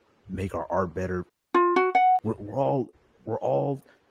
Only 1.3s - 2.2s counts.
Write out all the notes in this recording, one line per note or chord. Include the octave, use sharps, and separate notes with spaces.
F4
F#4
F#5